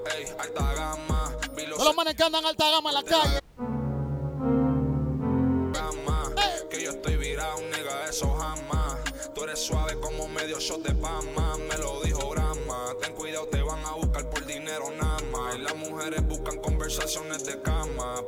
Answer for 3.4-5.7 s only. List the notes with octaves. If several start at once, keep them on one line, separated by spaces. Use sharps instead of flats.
D2 C#3 A3 B3
D2 C3 A#3 C4
F2 C3 A3 B3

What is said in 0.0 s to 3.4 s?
Ey, alta gama. Los los manes que andan alta gama en la calle.